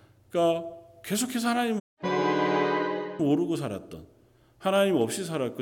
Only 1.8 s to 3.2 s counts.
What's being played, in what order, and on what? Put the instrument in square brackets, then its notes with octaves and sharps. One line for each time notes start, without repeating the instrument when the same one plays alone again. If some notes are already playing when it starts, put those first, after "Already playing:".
[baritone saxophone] D3 [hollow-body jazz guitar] F#3 [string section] D#4 G#4 D#5 [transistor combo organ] B4 C5 B5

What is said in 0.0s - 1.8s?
그러니까 계속해서 하나님을